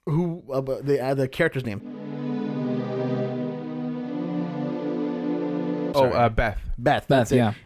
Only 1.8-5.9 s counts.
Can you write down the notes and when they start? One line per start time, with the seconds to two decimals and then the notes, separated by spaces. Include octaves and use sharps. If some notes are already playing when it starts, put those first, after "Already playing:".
Already playing: D3 G#3 B3
2.06 B4
2.42 C3 D#3 G#3 B3 G4
2.79 D#4
3.15 D#3 B3
3.88 D3 F3 B3 D4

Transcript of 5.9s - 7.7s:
Oh, uh, Beth. Beth. Beth, that's it. yeah.